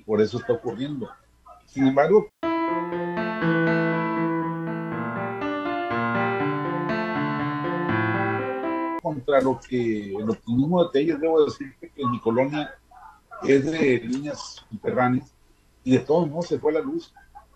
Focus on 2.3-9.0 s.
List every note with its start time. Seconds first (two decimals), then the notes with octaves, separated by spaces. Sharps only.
2.43 E4
2.68 F3
2.92 F3
3.17 A3
3.42 E3
3.67 A3
3.92 E4
4.16 E3
4.42 E3
4.67 A3
4.92 A#2
5.16 G3
5.41 D4
5.65 F4
5.90 A#2
6.15 G3
6.40 D3
6.65 F3
6.89 A3
7.15 D3
7.39 D3
7.64 F3
7.89 A2
8.14 G3
8.39 C4
8.63 E4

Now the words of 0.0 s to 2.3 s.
por eso está ocurriendo. Sin embargo,